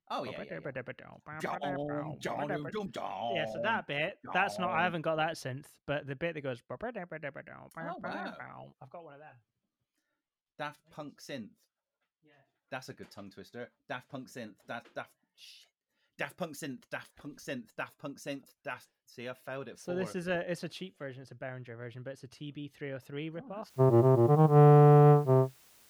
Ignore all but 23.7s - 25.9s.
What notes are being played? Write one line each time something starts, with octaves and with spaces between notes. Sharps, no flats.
C3
A#2
C3
A#2
D3
D#3
D3
C3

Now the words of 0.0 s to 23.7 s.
Oh yeah, yeah, yeah. Yeah, Yeah, so that bit, that's not. I haven't got that synth, but the bit that goes. Oh, wow. I've got one of them. Daft Punk synth. Yeah. That's a good tongue twister. Daft Punk synth. Daft Daft shit. Daft Punk synth. Daft Punk synth. Daft Punk synth. Daft. See, I failed it. So this is a it's a cheap version. It's a Behringer version, but it's a TB three hundred three Oh, rip oh, that's